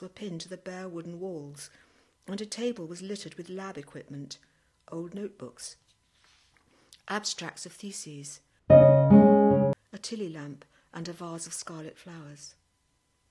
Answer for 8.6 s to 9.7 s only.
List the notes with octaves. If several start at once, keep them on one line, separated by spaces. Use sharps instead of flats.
C#3 D#5
G#3 C#4
C#3